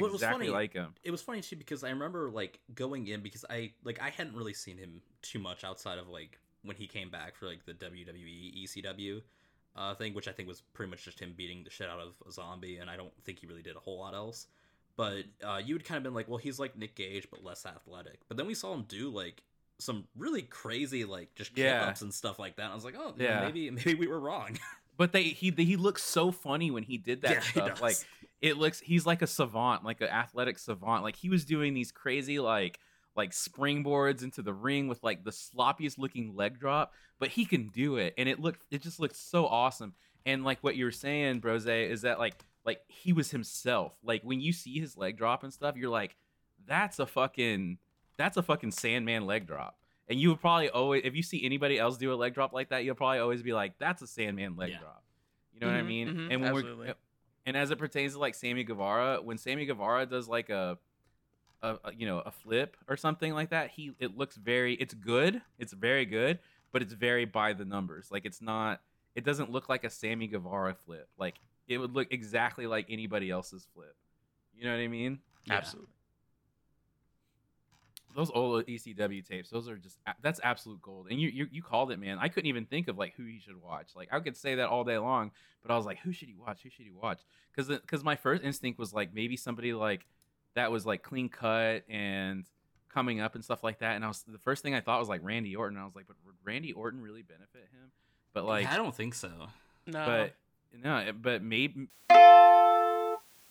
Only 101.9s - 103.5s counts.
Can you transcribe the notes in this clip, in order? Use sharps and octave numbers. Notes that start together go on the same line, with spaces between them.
F4 A4